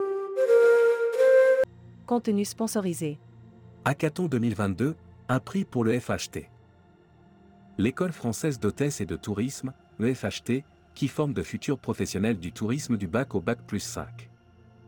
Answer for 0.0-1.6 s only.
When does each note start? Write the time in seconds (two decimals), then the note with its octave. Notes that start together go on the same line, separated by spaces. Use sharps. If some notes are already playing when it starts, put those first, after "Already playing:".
Already playing: G4
0.36 C5
0.47 A#4
1.13 A#4
1.17 C5